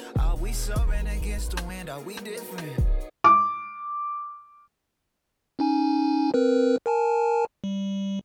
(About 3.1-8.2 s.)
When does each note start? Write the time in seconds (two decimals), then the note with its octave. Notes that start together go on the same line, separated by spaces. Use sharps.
3.24 D6
5.59 C#4 D#4 G#5
6.34 C4 A#4 B4
6.86 A#4 G#5 A5
7.64 G3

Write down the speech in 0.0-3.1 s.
Are we soaring against the wind? Are we different?